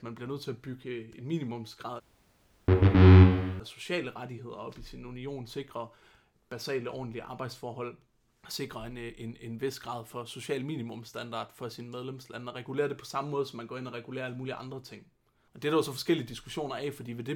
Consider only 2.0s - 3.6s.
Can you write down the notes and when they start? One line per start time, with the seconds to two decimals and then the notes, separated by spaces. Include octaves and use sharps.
2.68 F#2
2.82 G2
2.94 F#2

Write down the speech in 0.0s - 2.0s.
man bliver nødt til at bygge en minimumsgrad